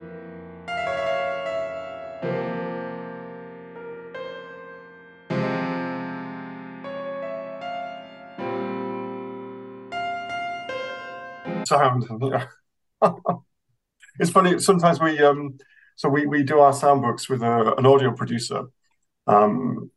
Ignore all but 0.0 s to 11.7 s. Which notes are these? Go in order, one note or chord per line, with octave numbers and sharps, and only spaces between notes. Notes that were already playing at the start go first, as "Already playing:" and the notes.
Already playing: F2 E3 A#3
F5
E5
C#5
E5
F5
E5
C3 F3 A#3
A#4
C5
C3 F3 G#3 C4
C#5
E5
F5
A#2 G3 C4
F5
F5
C5
F3 G#3 C4